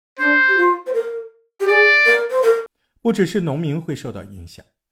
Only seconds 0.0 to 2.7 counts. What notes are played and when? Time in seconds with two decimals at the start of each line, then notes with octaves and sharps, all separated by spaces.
0.19 D4 C5
0.48 G4
0.57 F4
0.87 C5
0.93 A#4
1.60 G4
1.68 G#4 D5
2.06 A#4
2.31 C5
2.42 A#4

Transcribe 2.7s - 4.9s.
不只是农民会受到影响，